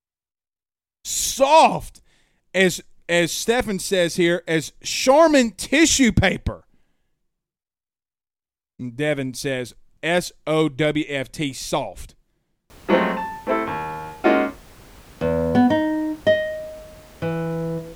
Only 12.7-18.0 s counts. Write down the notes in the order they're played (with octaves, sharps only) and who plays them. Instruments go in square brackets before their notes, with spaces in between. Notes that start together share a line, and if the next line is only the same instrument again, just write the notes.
[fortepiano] F3 F#3 G#3 A3 C4
A5
A3 C4 E4 A4
D#2
G#3 A#3 C#4 D#4 F4 F#4
[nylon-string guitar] E2
B3
D#4
D#5
E3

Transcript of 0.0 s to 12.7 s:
Soft as as Stefan says here, as Charmin tissue paper. Devin says, S O W F T, soft.